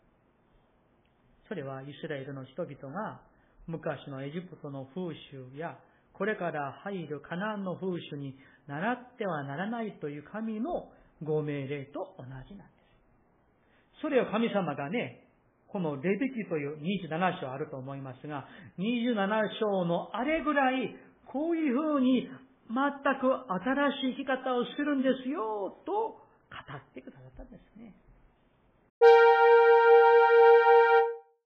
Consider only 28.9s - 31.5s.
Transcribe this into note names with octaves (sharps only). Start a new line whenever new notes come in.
A#4 G5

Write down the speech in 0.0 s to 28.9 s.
それはイスラエルの人々が昔のエジプトの風習やこれから入るカナンの風習に習ってはならないという神のご命令と同じなんです。それを神様がね、このレビキという27章あると思いますが、27 章のあれぐらい、こういうふうに全く新しい生き方をするんですよ、と語ってくださったんですね。